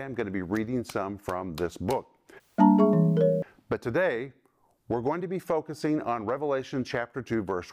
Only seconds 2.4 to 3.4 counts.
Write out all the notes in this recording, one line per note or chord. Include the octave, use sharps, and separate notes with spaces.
G3 A#3 D4 A5 A#5
G#3 G#4 E5 C#6
E3
A#4 C#5